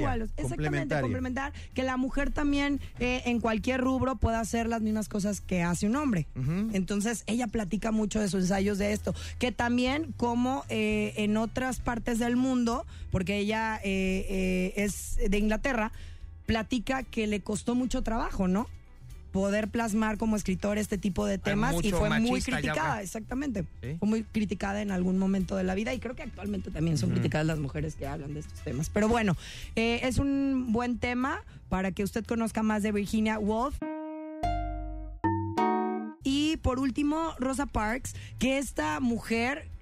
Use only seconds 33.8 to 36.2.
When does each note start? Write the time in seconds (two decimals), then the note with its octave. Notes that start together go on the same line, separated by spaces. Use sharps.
33.82 D#4
34.43 G1 F5
35.24 G2 E4
35.58 A3 D#4 F#4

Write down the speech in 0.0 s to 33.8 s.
Iguales. Exactamente, Complementaria. complementar. Que la mujer también eh, en cualquier rubro pueda hacer las mismas cosas que hace un hombre. Entonces ella platica mucho de sus ensayos de esto. Que también como eh, en otras partes del mundo, porque ella eh, eh, es de Inglaterra, platica que le costó mucho trabajo, ¿no? Poder plasmar como escritor este tipo de temas y fue muy criticada, exactamente. ¿Sí? Fue muy criticada en algún momento de la vida y creo que actualmente también son criticadas las mujeres que hablan de estos temas. Pero bueno, eh, es un buen tema para que usted conozca más de Virginia Woolf.